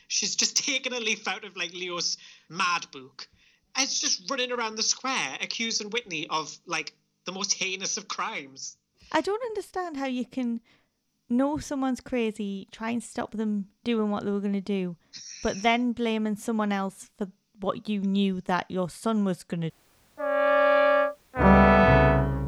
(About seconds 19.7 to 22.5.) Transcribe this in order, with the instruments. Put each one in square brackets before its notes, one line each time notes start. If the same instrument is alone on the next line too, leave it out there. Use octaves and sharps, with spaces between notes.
[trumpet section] C#4 D5
[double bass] C#2 G3 [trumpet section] B3 A4 E5
[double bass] C2 C#3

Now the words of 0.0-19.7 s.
She's just taken a leaf out of like Leo's mad book. And it's just running around the square accusing Whitney of like the most heinous of crimes. I don't understand how you can know someone's crazy, try and stop them doing what they were going to do, but then blaming someone else for what you knew that your son was going to